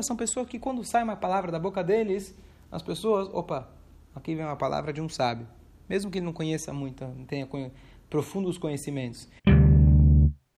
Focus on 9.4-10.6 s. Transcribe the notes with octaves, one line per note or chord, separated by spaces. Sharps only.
D2 C3 G3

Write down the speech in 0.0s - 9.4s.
são pessoas que quando sai uma palavra da boca deles, as pessoas, opa, aqui vem uma palavra de um sábio. Mesmo que ele não conheça muito, não tenha profundos conhecimentos.